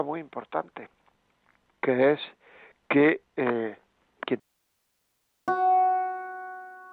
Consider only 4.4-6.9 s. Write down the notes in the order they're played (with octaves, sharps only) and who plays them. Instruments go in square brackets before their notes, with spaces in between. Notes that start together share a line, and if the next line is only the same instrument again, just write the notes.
[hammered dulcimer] F#4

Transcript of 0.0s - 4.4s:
muy importante, que es que eh, quien